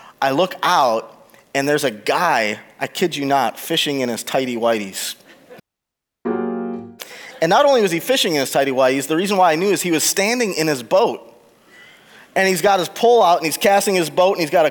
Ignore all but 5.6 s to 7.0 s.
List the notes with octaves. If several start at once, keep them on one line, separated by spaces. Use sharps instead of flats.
F#3 A#3 F4 G4 G#4 F#5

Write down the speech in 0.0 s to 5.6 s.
I look out, and there's a guy, I kid you not, fishing in his tighty whities.